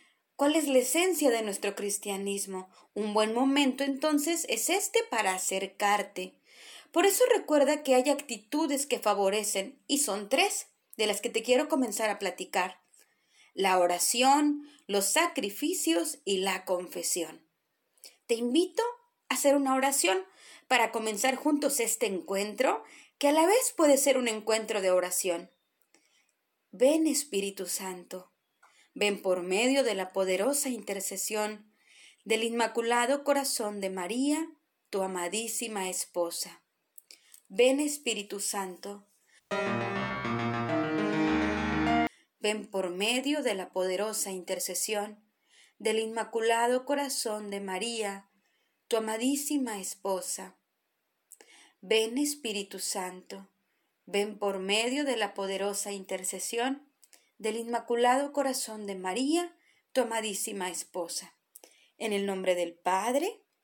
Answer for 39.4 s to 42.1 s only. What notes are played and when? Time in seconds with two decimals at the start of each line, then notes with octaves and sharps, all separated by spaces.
39.51 G3 D#5
39.66 A#2
39.81 G3
39.95 C2
40.10 C2
40.24 A#2
40.39 A#2
40.53 A#2
40.69 D#3 E5
40.83 D#3
40.98 G#3
41.13 D#3
41.27 D#2
41.42 G#3
41.57 D#2
41.72 D#3
41.86 A#3 F5